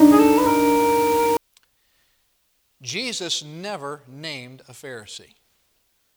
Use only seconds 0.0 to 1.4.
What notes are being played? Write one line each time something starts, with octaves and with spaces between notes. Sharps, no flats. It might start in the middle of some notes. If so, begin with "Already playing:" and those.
Already playing: D4 D#4
G#4
A4
B4
A#4